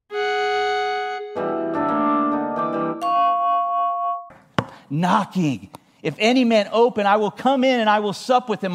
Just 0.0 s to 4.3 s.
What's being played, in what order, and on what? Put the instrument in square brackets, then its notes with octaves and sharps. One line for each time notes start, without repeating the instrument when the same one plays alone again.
[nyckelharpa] G#4 F#5
[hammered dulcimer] B2 E3 G3
A2 D3 D4 E5
A#3
D3 D#4
E3 G5 D6
E3 G3
[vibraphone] F5 C#6